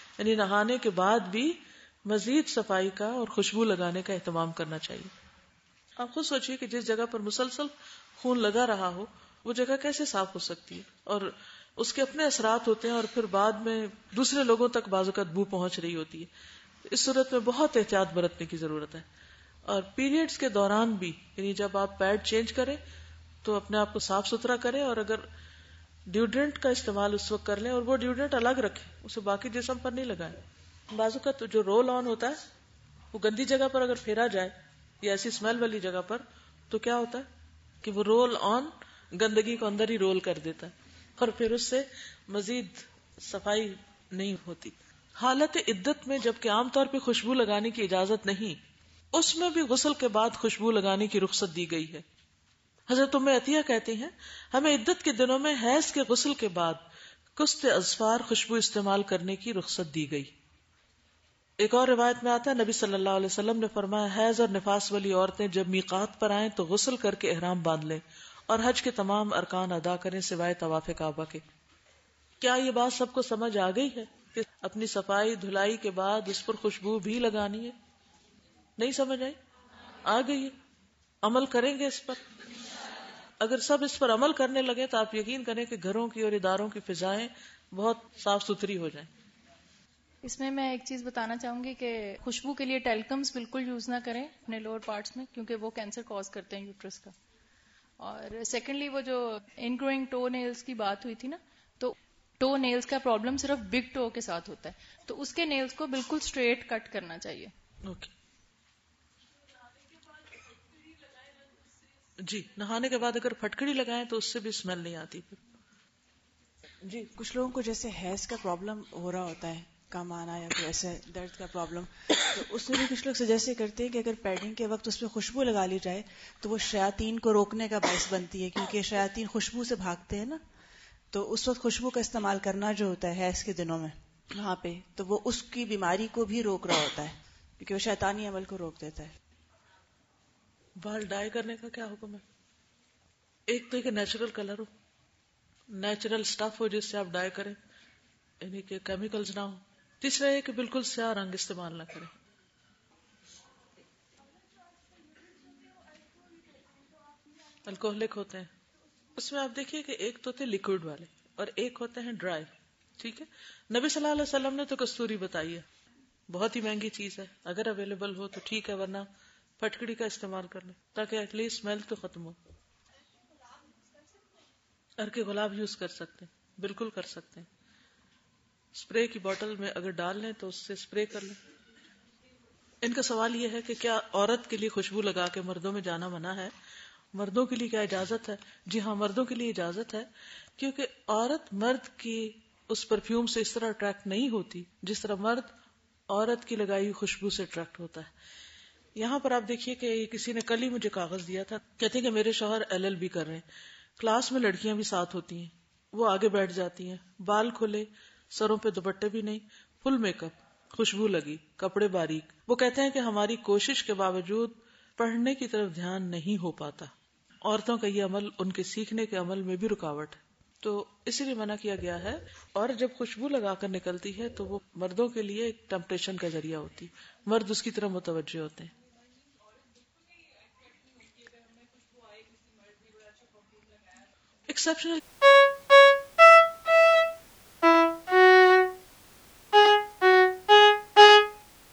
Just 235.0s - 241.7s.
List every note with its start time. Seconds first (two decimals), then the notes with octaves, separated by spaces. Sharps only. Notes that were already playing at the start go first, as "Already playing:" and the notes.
235.23 C#5
235.71 C#5
236.19 E5
236.67 E5
237.63 E4
238.10 F#4
239.53 G#4
240.02 F#4
240.49 G#4
240.97 G#4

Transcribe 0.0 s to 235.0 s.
یعنی نہانے کے بعد بھی مزید صفائی کا اور خوشبو لگانے کا اہتمام کرنا چاہیے۔ آپ خود سوچیے کہ جس جگہ پر مسلسل خون لگا رہا ہو، وہ جگہ کیسے صاف ہو سکتی ہے؟ اور اس کے اپنے اثرات ہوتے ہیں اور پھر بعد میں دوسرے لوگوں تک بازو بو پہنچ رہی ہوتی ہے۔ اس صورت میں بہت احتیاط برتنے کی ضرورت ہے۔ اور پیریڈز کے دوران بھی یعنی جب آپ پیڈ چینج کریں، تو اپنے آپ کو صاف ستھرا کریں اور اگر ڈیوڈرنٹ کا استعمال اس وقت کر لیں اور وہ ڈیوڈرنٹ الگ رکھے اسے باقی جسم پر نہیں لگائے بازو کا تو جو رول آن ہوتا ہے، وہ گندی جگہ پر اگر پھیرا جائے یا ایسی اسمیل والی جگہ پر، تو کیا ہوتا ہے؟ کہ وہ رول آن گندگی کو اندر ہی رول کر دیتا ہے اور پھر اس سے مزید صفائی نہیں ہوتی۔ حالت عدت میں جبکہ عام طور پہ خوشبو لگانے کی اجازت نہیں، اس میں بھی غسل کے بعد خوشبو لگانے کی رخصت دی گئی ہے۔ حضرت عطیہ کہتے ہیں، ہمیں عدت کے دنوں میں حیض کے غسل کے بعد کست ازفار خوشبو استعمال کرنے کی رخصت دی گئی۔ ایک اور روایت میں آتا ہے، نبی صلی اللہ علیہ وسلم نے فرمایا، حیض اور نفاس والی عورتیں جب میقات پر آئیں تو غسل کر کے احرام باندھ لیں اور حج کے تمام ارکان ادا کریں سوائے طواف کعبہ کے۔ کیا یہ بات سب کو سمجھ آ گئی ہے؟ کہ اپنی صفائی دھلائی کے بعد اس پر خوشبو بھی لگانی ہے؟ نہیں سمجھ آئی؟ آ گئی عمل کریں گے اس پر؟ اگر سب اس پر عمل کرنے لگے تو آپ یقین کریں کہ گھروں کی اور اداروں کی فضائیں بہت صاف ستھری ہو جائیں۔ اس میں میں ایک چیز بتانا چاہوں گی کہ خوشبو کے لیے ٹیلکمس بالکل یوز نہ کریں اپنے لوور پارٹس میں، کیونکہ وہ کینسر کاز کرتے ہیں یوٹرس کا۔ اور سیکنڈلی وہ جو ان گروئنگ ٹو نیلس کی بات ہوئی تھی نا ٹو نیلس کا پرابلم صرف بگ ٹو کے ساتھ ہوتا ہے۔ تو اس کے نیلس کو بالکل اسٹریٹ کٹ کرنا چاہیے۔ اوکے جی نہانے کے بعد اگر پھٹکڑی لگائیں تو اس سے بھی اسمیل نہیں آتی پھر۔ جی کچھ لوگوں کو جیسے ہیز کا پرابلم ہو رہا ہوتا ہے کم آنا یا کوئی ایسے درد کا پرابلم تو اس میں بھی کچھ لوگ سجیسٹ کرتے ہیں کہ اگر پیڈنگ کے وقت اس پہ خوشبو لگا لی جائے تو وہ شیاتین کو روکنے کا باعث بنتی ہے کیونکہ شیاتین خوشبو سے بھاگتے ہیں نا۔ تو اس وقت خوشبو کا استعمال کرنا جو ہوتا ہے حیض کے دنوں میں، وہاں پہ، تو وہ اس کی بیماری کو بھی روک رہا ہوتا ہے، کیونکہ وہ شیطانی عمل کو روک دیتا ہے۔ بال ڈائی کرنے کا کیا حکم ہے؟ ایک تو ایک نیچرل کلر ہو۔ نیچرل سٹف ہو جس سے آپ ڈائی کریں یعنی کہ کیمیکلز نہ ہو تیسرا یہ کہ بالکل سیاہ رنگ استعمال نہ کریں۔ الکوہلک ہوتے ہیں۔ اس میں آپ دیکھیے کہ ایک تو تھے لکوڈ والے اور ایک ہوتے ہیں ڈرائی ٹھیک ہے؟ نبی صلی اللہ علیہ وسلم نے تو کستوری بتائی ہے۔ بہت ہی مہنگی چیز ہے۔ اگر اویلیبل ہو تو ٹھیک ہے، ورنہ پٹکڑی کا استعمال کر لیں تاکہ ایٹ لیسٹ اسمیل تو ختم ہو۔ ار کے گلاب یوز کر سکتے ہیں، بالکل کر سکتے ہیں۔ اسپرے کی بوٹل میں اگر ڈال لیں تو اس سے اسپرے کر لیں۔ ان کا سوال یہ ہے کہ کیا عورت کے لیے خوشبو لگا کے مردوں میں جانا منع ہے؟ مردوں کے لیے کیا اجازت ہے؟ جی ہاں مردوں کے لیے اجازت ہے، کیونکہ عورت مرد کی اس پرفیوم سے اس طرح اٹریکٹ نہیں ہوتی، جس طرح مرد عورت کی لگائی ہوئی خوشبو سے اٹریکٹ ہوتا ہے۔ یہاں پر آپ دیکھیے کہ کسی نے کل ہی مجھے کاغذ دیا تھا۔ کہتے ہیں کہ میرے شوہر ایل ایل بی کر رہے ہیں۔ کلاس میں لڑکیاں بھی ساتھ ہوتی ہیں۔ وہ آگے بیٹھ جاتی ہیں۔ بال کھلے، سروں پہ دوپٹے بھی نہیں۔ فل میک اپ، خوشبو لگی، کپڑے باریک۔ وہ کہتے ہیں کہ ہماری کوشش کے باوجود پڑھنے کی طرف دھیان نہیں ہو پاتا۔ عورتوں کا یہ عمل، ان کے سیکھنے کے عمل میں بھی رکاوٹ ہے۔ تو اسی لیے منع کیا گیا ہے۔ اور جب خوشبو لگا کر نکلتی ہے تو وہ مردوں کے لیے ایک ٹمپٹیشن کا ذریعہ ہوتی مرد اس کی طرف متوجہ ہوتے ہیں۔ ایکسپشنل